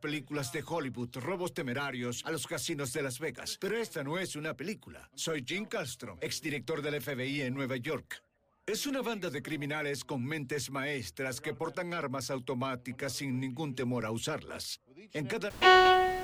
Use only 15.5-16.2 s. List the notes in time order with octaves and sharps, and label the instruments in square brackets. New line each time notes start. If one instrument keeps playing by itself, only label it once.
[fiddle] F#4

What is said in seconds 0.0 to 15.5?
películas de Hollywood, robos temerarios a los casinos de Las Vegas. Pero esta no es una película. Soy Jim Castro, exdirector del FBI en Nueva York. Es una banda de criminales con mentes maestras que portan armas automáticas sin ningún temor a usarlas. En cada